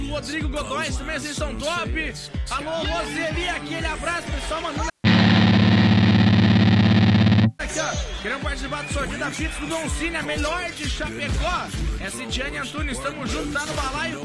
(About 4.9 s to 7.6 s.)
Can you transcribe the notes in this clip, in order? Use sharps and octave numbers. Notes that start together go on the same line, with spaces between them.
F#2 A2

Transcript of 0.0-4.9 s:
o Rodrigo Godoy, também vocês são top. Alô, Roseli, aquele abraço, pessoal mandando